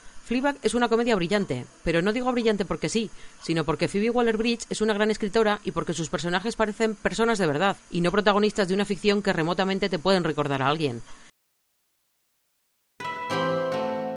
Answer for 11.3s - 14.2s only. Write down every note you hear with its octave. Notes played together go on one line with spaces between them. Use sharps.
B4 E5
E3 C4 G4 B5 C6
A3 F#4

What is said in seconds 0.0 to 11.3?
Fleabag es una comedia brillante, pero no digo brillante porque sí, sino porque Phoebe Waller-Bridge es una gran escritora y porque sus personajes parecen personas de verdad, y no protagonistas de una ficción que remotamente te pueden recordar a alguien.